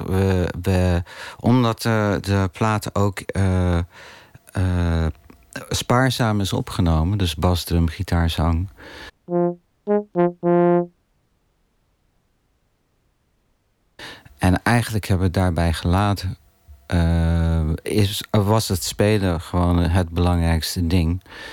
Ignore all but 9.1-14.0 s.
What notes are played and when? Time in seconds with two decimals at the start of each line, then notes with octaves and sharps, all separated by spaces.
9.30 F3
9.88 G#3
10.16 F3
10.44 F3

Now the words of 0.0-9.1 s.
We, we, omdat de, de plaat ook spaarzaam is opgenomen. Dus bas, drum, gitaar, zang.